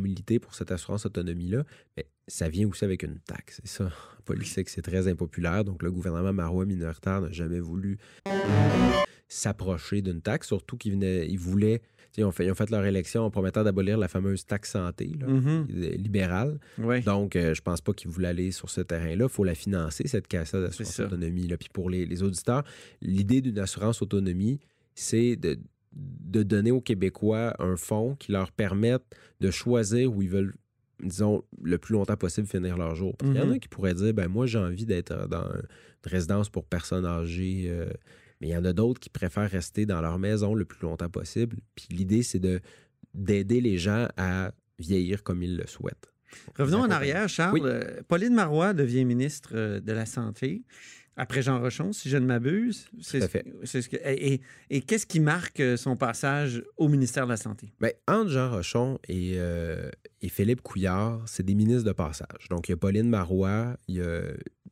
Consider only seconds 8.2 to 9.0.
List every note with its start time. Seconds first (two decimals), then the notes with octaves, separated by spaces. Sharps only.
8.26 G3
8.44 G#2 D3
8.70 B1 F#3 B3
8.89 D5 C6 C#6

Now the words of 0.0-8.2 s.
milité pour cette assurance autonomie-là, mais ça vient aussi avec une taxe, c'est ça. En politique, c'est très impopulaire, donc le gouvernement marois minoritaire n'a jamais voulu